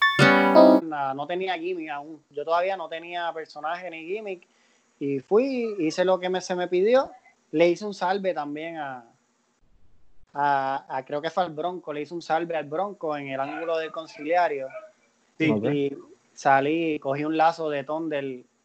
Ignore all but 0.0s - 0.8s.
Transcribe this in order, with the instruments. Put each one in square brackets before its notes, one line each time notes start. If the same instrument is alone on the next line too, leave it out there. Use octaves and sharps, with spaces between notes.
[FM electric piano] C#6 A6
[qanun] G3 B3 C#4
[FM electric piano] C4 D#4 E4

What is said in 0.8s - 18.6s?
nada. No tenía gimmick aún. Yo todavía no tenía personaje ni gimmick. Y fui, hice lo que me, se me pidió. Le hice un salve también a, a, creo que fue al Bronco. Le hice un salve al Bronco en el ángulo del conciliario. Y salí, cogí un lazo de del